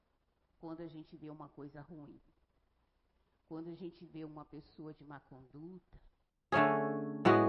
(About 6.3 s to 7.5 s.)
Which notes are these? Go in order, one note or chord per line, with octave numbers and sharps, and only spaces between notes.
D3 A3 C#4 G#4
A2 G#3 B3 F#4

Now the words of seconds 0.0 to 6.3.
quando a gente vê uma coisa ruim, quando a gente vê uma pessoa de má conduta,